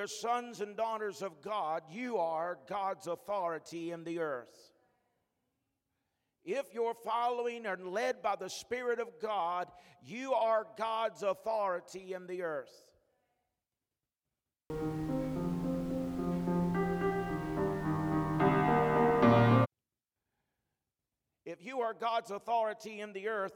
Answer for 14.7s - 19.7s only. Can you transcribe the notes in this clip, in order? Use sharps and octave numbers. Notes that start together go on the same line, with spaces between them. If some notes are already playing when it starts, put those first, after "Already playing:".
Already playing: D#3 A#4
D#3
C4
F3
C4
C4
F3
F3
G4
G4
D#3
G2
D#3
D#3
C2
A#3
A#3
A#2
C4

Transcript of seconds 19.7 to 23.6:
If you are God's authority in the earth,